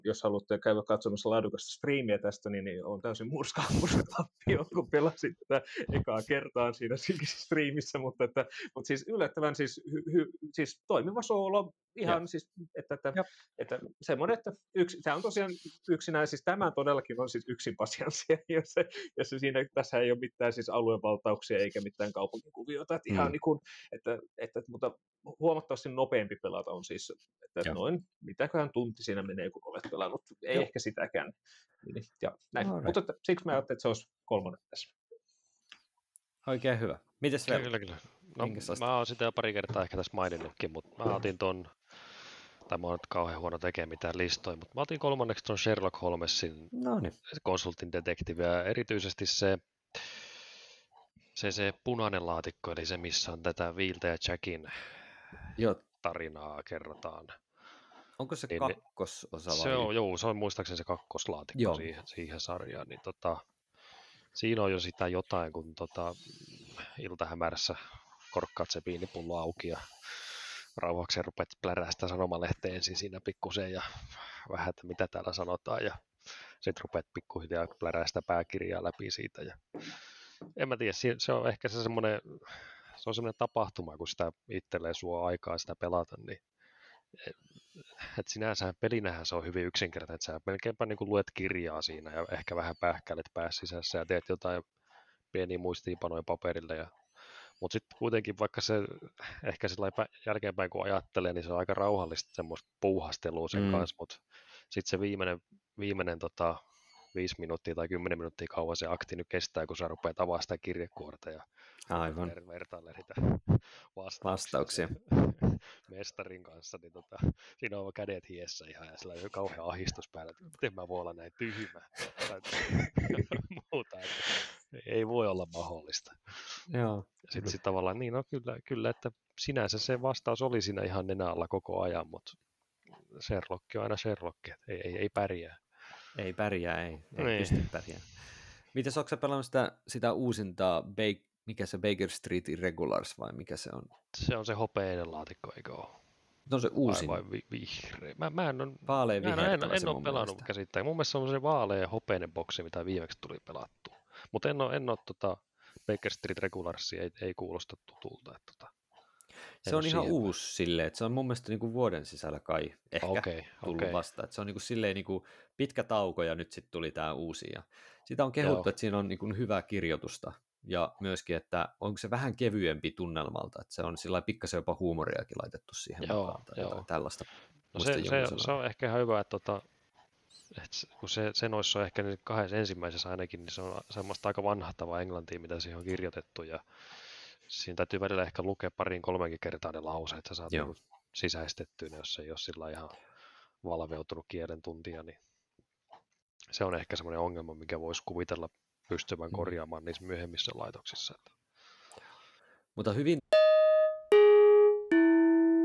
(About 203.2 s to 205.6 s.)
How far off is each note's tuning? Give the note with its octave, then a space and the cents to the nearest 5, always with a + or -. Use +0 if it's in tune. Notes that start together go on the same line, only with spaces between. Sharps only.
D#5 +5
G#4 +5
E4 -5